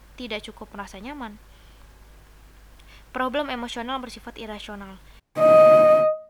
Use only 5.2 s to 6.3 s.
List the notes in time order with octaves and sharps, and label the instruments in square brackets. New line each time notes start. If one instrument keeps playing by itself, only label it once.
[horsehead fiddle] D#5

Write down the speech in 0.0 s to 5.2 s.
tidak cukup merasa nyaman. Problem emosional bersifat irasional.